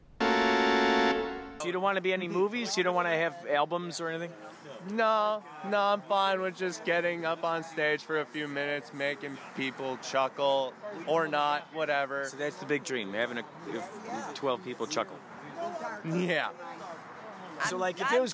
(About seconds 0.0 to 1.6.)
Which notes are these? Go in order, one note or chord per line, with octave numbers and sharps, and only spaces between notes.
A3 A#3 C#4 F4 F#4 A4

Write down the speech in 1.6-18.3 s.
so you don't want to be any movies? You don't want to have albums or anything? No, no, I'm fine with just getting up on stage for a few minutes, making people chuckle or not, whatever. So that's the big dream, having a, 12 people chuckle. Yeah. So, like, if it was